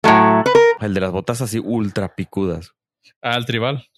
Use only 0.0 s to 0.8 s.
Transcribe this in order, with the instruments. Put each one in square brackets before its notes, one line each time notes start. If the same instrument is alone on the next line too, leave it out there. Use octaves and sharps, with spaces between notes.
[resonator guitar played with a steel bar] A2 F#3 A3
B4
A#4